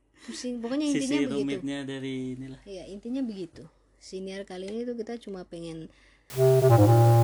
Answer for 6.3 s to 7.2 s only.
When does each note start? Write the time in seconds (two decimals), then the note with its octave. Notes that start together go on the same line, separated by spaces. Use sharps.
6.34 C3
6.61 C3
6.70 A#2
6.77 G#2
6.86 A#2